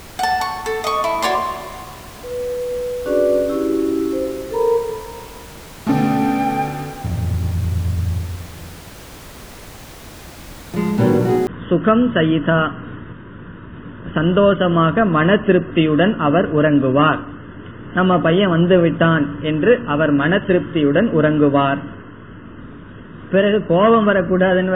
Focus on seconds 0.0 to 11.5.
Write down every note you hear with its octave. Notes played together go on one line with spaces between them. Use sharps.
F#5 A5
C#6
A4
D#5 C#6
E4
F#4 C#5 D5 C6
B4
C#4 D4 F#4 G#4 B4 D5
C#4 E4 F#4 G4
C5
A4 A#4 A#5 B5
B2 D3 A3 C#4 G5
D#1 A1 F2
F3 G#3
B2 D#3 F#3 G3 D4
F#4 G#4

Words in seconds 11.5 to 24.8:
சுகம் சயிதா. சந்தோஷமாக மன திருப்தியுடன் அவர் உறங்குவார். நம்ம பையன் வந்து விட்டான் என்று அவர் மன திருப்தியுடன் உறங்குவார். பிறகு கோபம் வரக்கூடாதுன்னு